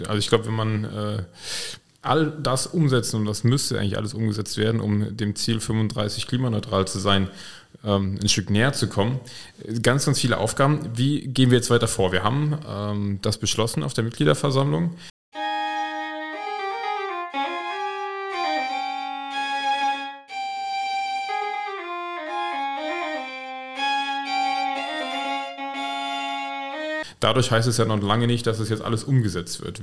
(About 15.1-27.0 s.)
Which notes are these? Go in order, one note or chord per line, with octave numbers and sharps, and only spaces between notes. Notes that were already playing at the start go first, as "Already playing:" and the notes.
D#4 G#5
G#4 G5
G#4
G4
A#4
G#4
G4
F4
C#4 G#5
F4
F4
G4
F4 G5
D#4
C4
C#4
G#5
C#4
C#4
G5
G#4
G#4
G#4
G4
F4
D#4
F4 G#5
C#4
D#4 G5
F4
D#4
C4
C#4 G#5
G5
C#4 F5
D#4
C4
C#4
C#4
C#4
C#4 F5
D#4 D#5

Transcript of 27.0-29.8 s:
Dadurch heißt es ja noch lange nicht, dass es jetzt alles umgesetzt wird.